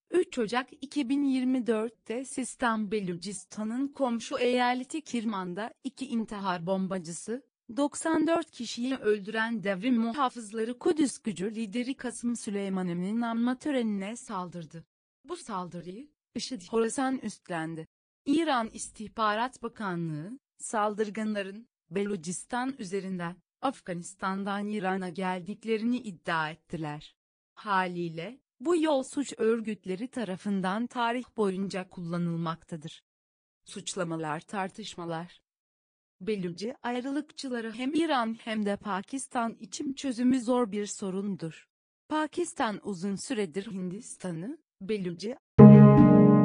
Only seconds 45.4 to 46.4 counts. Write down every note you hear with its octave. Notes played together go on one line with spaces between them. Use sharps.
C#3 G#3
F#3 A#3 D4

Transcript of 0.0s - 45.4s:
3 Ocak 2024'te Sistan Belucistan'ın komşu eyaleti Kirman'da iki intihar bombacısı, 94 kişiyi öldüren devrim muhafızları Kudüs gücü lideri Kasım Süleyman'ın anma törenine saldırdı. Bu saldırıyı, IŞİD Horasan üstlendi. İran İstihbarat Bakanlığı, saldırganların, Belucistan üzerinden, Afganistan'dan İran'a geldiklerini iddia ettiler. Haliyle, bu yol suç örgütleri tarafından tarih boyunca kullanılmaktadır. Suçlamalar tartışmalar Beluci ayrılıkçıları hem İran hem de Pakistan için çözümü zor bir sorundur. Pakistan uzun süredir Hindistan'ı, Beluci